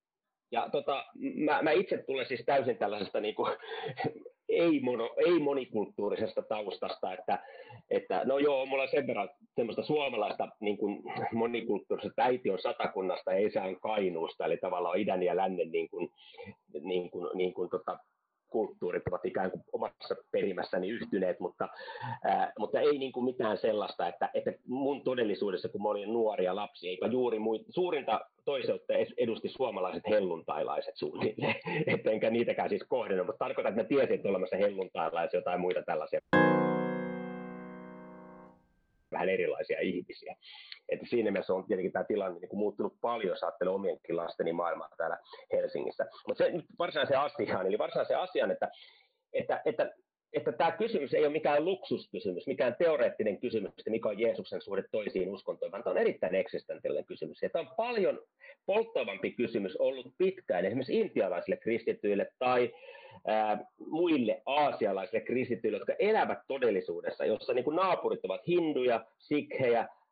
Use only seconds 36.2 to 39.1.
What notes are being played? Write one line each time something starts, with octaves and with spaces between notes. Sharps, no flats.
D#3 F#3 B3 C5 G#5 G#6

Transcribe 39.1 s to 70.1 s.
vähän erilaisia ihmisiä. Että siinä mielessä on tietenkin tämä tilanne niin kuin muuttunut paljon, jos ajattelee omienkin lasteni maailmaa täällä Helsingissä. Mutta se nyt varsinaiseen asiaan, eli varsinaiseen asiaan, että, että, että että tämä kysymys ei ole mikään luksuskysymys, mikään teoreettinen kysymys, että mikä on Jeesuksen suhde toisiin uskontoihin, vaan tämä on erittäin eksistentiaalinen kysymys. Ja tämä on paljon polttavampi kysymys ollut pitkään esimerkiksi intialaisille kristityille tai ää, muille aasialaisille kristityille, jotka elävät todellisuudessa, jossa niin kuin naapurit ovat hinduja, sikhejä,